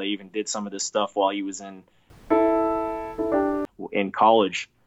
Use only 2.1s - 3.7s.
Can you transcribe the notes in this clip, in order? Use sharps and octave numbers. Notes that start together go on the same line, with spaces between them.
E4 A4
E4 A4
D4 G4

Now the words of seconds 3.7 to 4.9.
in college.